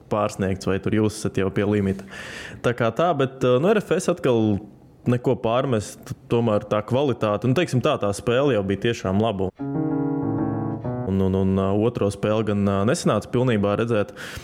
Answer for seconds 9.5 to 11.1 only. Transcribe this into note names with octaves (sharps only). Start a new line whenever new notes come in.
C#3
D#3
C#3
A2
A2
C#3
B2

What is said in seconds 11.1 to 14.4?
Un, un, un uh, otro spēli gan uh, nesanāca pilnībā redzēt,